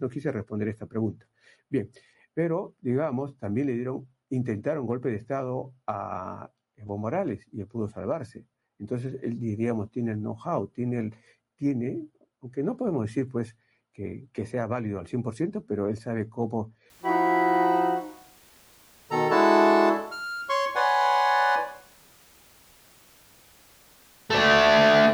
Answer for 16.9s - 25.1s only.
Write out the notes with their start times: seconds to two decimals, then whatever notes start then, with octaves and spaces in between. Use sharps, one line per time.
17.04 F3 D#4 E4 F#4
19.11 B2 D#3 A4 A#5
19.31 G#3 D4 E4 F#4 A4 A5
20.12 F6
20.49 C#5 C6 C#6
20.75 B4 C#5 D5 F#5 G#5 C6
24.30 A3 D4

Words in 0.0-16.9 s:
No quise responder esta pregunta. Bien, pero digamos, también le dieron, intentaron golpe de Estado a Evo Morales y él pudo salvarse. Entonces, él diríamos, tiene el know-how, tiene el, tiene, aunque no podemos decir pues que, que sea válido al 100%, pero él sabe cómo